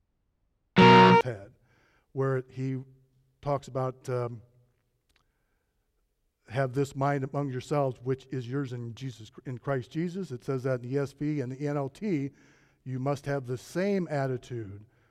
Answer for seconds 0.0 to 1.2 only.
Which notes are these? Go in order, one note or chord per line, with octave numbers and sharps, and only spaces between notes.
B2 F#3 A#4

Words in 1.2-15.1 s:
had, where he talks about um, have this mind among yourselves, which is yours in Jesus in Christ Jesus. It says that in the ESV and the NLT, you must have the same attitude